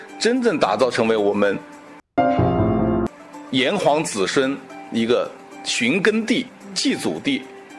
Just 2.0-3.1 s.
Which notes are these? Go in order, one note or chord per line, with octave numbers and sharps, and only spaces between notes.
C4 D5 F5
A#1
A2
F3